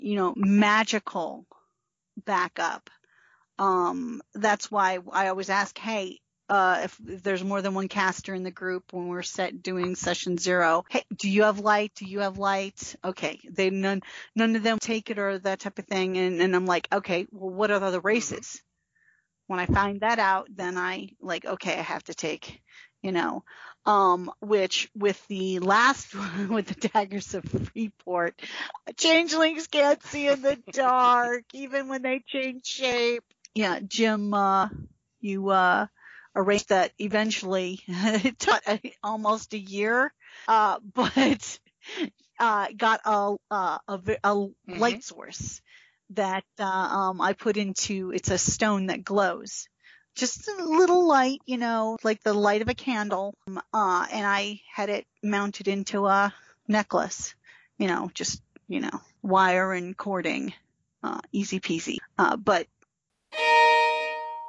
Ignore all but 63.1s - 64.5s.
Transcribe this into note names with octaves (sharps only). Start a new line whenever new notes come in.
A#4 D#5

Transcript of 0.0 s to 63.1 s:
you know, magical backup. Um, that's why I always ask, hey, uh, if, if there's more than one caster in the group when we're set doing session zero, hey, do you have light? Do you have light? Okay. They none, none of them take it or that type of thing. And, and I'm like, okay, well, what are the other races? When I find that out, then I like, okay, I have to take, you know, um, which with the last one, with the daggers of Freeport, changelings can't see in the dark, even when they change shape. Yeah, Jim, uh, you, uh, erased that eventually. it took uh, almost a year, uh, but, uh, got a, uh, a, a light source that, uh, um, I put into, it's a stone that glows. Just a little light, you know, like the light of a candle. Um, Uh, and I had it mounted into a necklace, you know, just, you know, wire and cording, uh, easy peasy. Uh, but